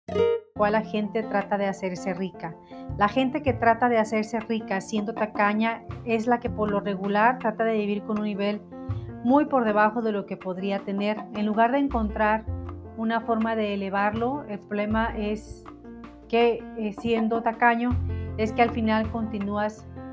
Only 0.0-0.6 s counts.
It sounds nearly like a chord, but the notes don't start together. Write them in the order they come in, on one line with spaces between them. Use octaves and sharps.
E5 D#5 G#4 A#4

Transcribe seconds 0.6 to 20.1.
cual la gente trata de hacerse rica. La gente que trata de hacerse rica siendo tacaña es la que por lo regular trata de vivir con un nivel muy por debajo de lo que podría tener. En lugar de encontrar una forma de elevarlo, el problema es que eh, siendo tacaño es que al final continúas